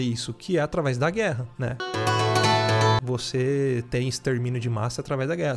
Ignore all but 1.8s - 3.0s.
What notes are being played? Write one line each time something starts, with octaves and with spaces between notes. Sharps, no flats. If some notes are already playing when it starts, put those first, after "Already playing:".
Already playing: F#4
A2
F#4
A3
F#4
A3 A4
A2
A4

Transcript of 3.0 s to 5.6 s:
Você tem extermínio de massa através da guerra.